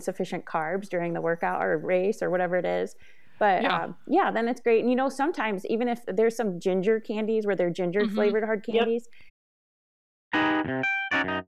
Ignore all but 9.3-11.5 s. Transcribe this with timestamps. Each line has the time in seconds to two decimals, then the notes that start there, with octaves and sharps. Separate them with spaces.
10.33 D#4 G4 G#4 B4 A#5
10.65 D#2 C3
10.83 G5
11.11 C#4 D#4 F#4 D5
11.24 F#2 D#4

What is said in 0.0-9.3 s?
sufficient carbs during the workout or race or whatever it is but yeah. Um, yeah, then it's great. And you know, sometimes even if there's some ginger candies where they're ginger mm-hmm. flavored hard candies,